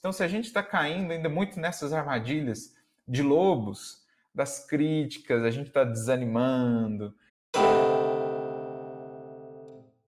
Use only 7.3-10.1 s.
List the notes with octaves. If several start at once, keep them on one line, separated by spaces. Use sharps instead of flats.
D2 C3 D#3 B4